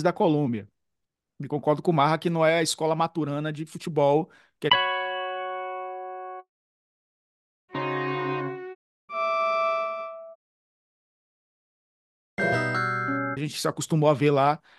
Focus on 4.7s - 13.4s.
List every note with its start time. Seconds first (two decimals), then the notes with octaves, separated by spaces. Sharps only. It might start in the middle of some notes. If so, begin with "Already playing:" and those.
4.71 F#4 C#5 B5
7.75 C#3 D#4 F#4 C5
9.12 E5 D6
12.38 A#2 C#3 E3 G3 G6 C7
12.52 B2 B3 D#4 E5
12.75 F#4 E6 F6 G#6
13.08 C#4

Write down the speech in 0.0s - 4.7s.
da Colômbia. E concordo com o Marra que não é a escola maturana de futebol que a